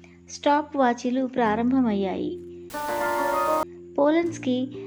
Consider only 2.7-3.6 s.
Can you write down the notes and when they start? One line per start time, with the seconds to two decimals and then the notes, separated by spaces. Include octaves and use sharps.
2.74 D4
2.88 A#2
3.00 F4
3.18 C#4
3.33 D#5
3.47 D#3